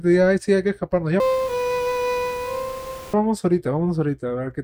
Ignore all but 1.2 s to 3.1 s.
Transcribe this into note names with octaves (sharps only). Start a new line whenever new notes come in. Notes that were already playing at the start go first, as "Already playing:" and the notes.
Already playing: C5
B4
C5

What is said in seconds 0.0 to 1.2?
te diga, ay, sí, hay que escaparnos, ya